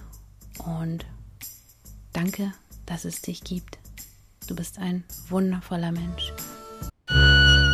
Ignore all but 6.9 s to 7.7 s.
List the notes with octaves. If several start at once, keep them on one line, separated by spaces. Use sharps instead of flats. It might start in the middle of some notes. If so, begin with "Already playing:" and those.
C#2 F#6